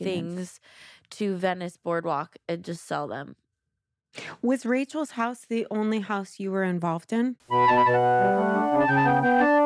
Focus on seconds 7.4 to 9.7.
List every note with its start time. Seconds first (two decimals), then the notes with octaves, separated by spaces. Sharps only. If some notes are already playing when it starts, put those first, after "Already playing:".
7.51 B2 B5
7.68 B2 A5
7.77 B5
7.85 B2 A5
7.94 F#5
8.02 B3
8.20 G3
8.37 A3
8.55 D4
8.71 C#3
8.80 A5
8.88 C#3 G5
8.97 A5
9.05 B3 G5
9.22 B3 G5
9.40 D4 A5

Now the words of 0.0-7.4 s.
things to Venice Boardwalk and just sell them. Was Rachel's house the only house you were involved in?